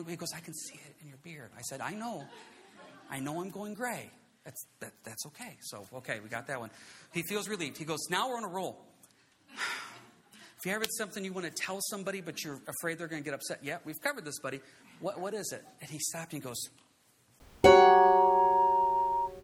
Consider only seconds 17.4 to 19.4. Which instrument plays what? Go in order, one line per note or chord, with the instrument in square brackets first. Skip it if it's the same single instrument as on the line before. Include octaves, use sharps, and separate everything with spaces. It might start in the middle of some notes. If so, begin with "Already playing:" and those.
[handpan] F#4 G4 [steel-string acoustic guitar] C#5 F#5 [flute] A#5